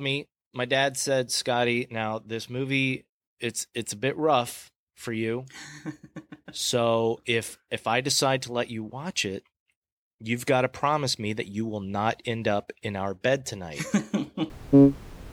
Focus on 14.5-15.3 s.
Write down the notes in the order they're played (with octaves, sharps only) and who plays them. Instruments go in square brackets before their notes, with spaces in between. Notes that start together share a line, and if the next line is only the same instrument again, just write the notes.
[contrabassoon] C#3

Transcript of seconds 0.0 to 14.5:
me my dad said scotty now this movie it's it's a bit rough for you. So if if i decide to let you watch it you've got to promise me that you will not end up in our bed tonight